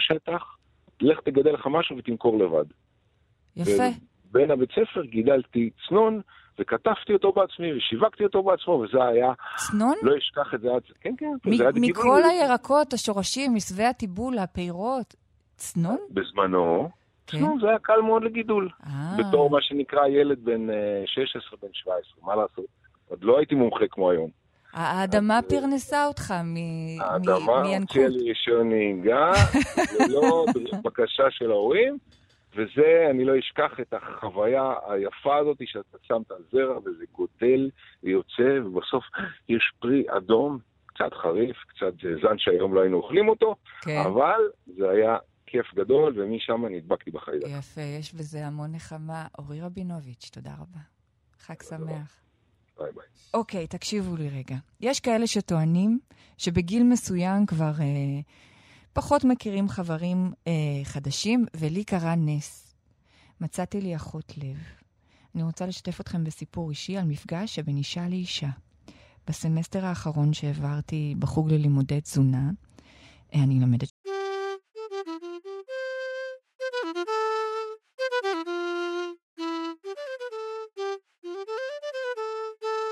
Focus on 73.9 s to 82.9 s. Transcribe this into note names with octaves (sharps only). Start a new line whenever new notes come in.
G4
A4
G4
E4
F4
G4
C5
C5
B4
E4
F4
A4
C5
B4
G4
E4
F4
E4
G4
D5
C5
B4
A4
G4
F4
G4
A4
C5
D5
D5
C5
B4
A4
A4